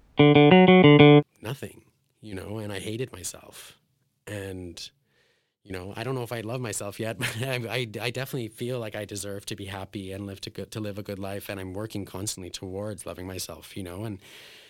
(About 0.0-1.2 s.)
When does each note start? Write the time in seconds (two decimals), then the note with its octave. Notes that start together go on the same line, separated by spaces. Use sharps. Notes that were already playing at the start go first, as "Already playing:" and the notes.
0.19 D3
0.35 D3
0.51 F#3
0.68 F#3
0.84 D3
1.00 D3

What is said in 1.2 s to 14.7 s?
nothing, you know, and I hated myself. And, you know, I don't know if I love myself yet, but I, I, I definitely feel like I deserve to be happy and live to good, to live a good life. And I'm working constantly towards loving myself, you know, and